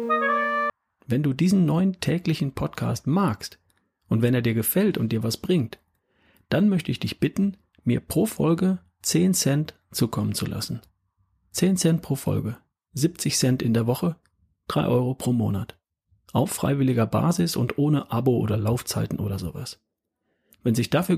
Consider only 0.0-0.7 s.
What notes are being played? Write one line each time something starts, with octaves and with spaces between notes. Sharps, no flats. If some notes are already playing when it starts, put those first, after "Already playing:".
Already playing: A#3
D#5
C#5
D5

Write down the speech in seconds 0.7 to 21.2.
Wenn du diesen neuen täglichen Podcast magst und wenn er dir gefällt und dir was bringt, dann möchte ich dich bitten, mir pro Folge 10 Cent zukommen zu lassen. 10 Cent pro Folge, 70 Cent in der Woche, 3 Euro pro Monat. Auf freiwilliger Basis und ohne Abo oder Laufzeiten oder sowas. Wenn sich dafür